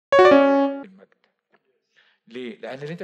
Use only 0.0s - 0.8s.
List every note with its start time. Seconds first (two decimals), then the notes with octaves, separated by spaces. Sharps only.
0.12 C#5
0.19 F#4
0.25 D5
0.31 C#4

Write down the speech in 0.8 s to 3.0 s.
المجد ليه؟ لأن اللي أنت